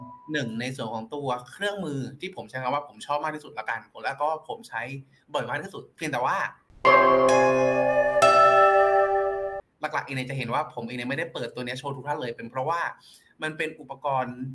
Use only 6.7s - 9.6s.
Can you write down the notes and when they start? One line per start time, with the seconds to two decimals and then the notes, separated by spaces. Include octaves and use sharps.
6.85 C3 C5 C#5 C6
7.29 D5 G#5
8.22 G4 E5